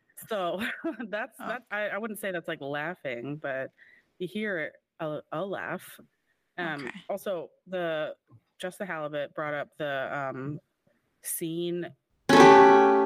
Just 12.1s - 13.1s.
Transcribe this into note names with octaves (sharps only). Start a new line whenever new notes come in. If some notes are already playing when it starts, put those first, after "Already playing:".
A3 C#4 G4 B4